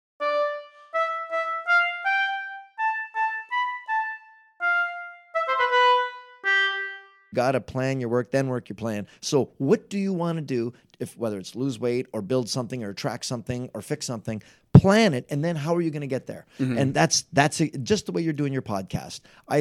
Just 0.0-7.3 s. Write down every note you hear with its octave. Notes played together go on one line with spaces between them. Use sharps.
D5
E5
E5
F5
G5
A5
A5
B5
A5
F5
E5
C5
B4
B4
G4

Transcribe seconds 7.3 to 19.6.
got to plan your work, then work your plan. So what do you want to do? If whether it's lose weight or build something or attract something or fix something, plan it, and then how are you going to get there? Mhm. And that's that's it, just the way you're doing your podcast. I